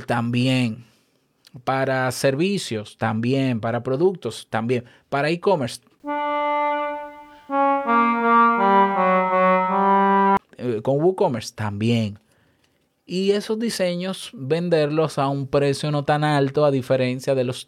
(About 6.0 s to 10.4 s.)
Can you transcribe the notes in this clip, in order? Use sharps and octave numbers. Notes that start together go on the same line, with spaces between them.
D4
C#4
A#3
A#3
G3
F#3
F#3
G3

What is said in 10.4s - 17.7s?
eh, con WooCommerce también. Y esos diseños venderlos a un precio no tan alto a diferencia de los